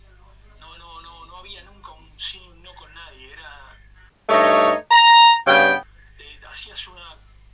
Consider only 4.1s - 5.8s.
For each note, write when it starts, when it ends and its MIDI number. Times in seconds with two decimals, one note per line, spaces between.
4.29 4.72 43
4.29 4.72 57
4.29 4.72 63
4.29 4.72 73
4.29 4.72 75
4.91 5.33 82
5.47 5.73 43
5.47 5.73 49
5.47 5.73 59
5.47 5.73 79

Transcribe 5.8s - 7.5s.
eh, hacías una